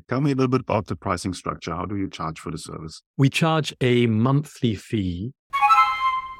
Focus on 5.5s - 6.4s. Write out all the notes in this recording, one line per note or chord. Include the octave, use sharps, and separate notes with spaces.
C#6
G#5
E6
C6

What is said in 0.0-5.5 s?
Tell me a little bit about the pricing structure. How do you charge for the service? We charge a monthly fee